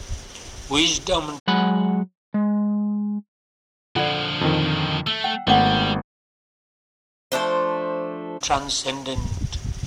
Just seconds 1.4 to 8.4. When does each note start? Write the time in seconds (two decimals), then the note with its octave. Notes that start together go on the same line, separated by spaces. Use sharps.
1.47 F#3 G#3 F#5 B5
2.34 G#3
3.96 D3 F3 F4 A4 D5 F#5
4.41 F2 D#3
5.07 A3 E6
5.24 F#5 G5
5.47 G#1 G3 A3 B3 C#4 F#5 G5
7.32 F3 A3 D4 C5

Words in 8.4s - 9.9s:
transcendent